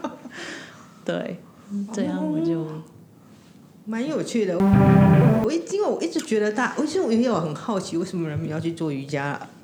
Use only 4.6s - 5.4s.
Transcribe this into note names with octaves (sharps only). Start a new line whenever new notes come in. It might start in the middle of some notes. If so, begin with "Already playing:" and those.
Already playing: G3
B2 D3
C3 E3
C3 E3
D3 F3
B3
A3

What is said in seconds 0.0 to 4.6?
对，这样我就蛮有趣的。